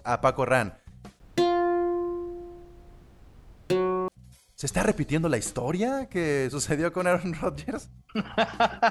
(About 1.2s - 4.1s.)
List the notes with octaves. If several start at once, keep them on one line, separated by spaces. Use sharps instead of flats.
F4
F#3